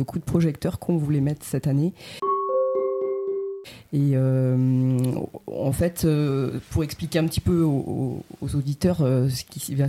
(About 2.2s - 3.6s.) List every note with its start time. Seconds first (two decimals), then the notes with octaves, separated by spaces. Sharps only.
2.22 G4 C#6
2.49 C5
2.75 G4
3.01 G4
3.27 G4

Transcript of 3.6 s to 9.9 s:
Et euh, en fait, euh, pour expliquer un petit peu aux, aux auditeurs euh, ce qui va